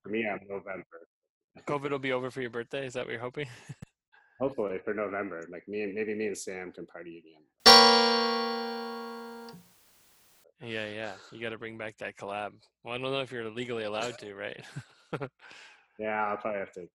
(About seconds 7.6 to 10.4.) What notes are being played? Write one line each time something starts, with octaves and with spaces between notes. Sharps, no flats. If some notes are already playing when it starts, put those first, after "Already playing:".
A#3 B4 C#5 G5